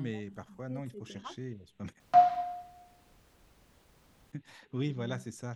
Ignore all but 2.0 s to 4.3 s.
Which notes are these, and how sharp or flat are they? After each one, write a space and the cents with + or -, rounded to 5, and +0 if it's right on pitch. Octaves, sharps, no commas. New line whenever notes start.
F5 +35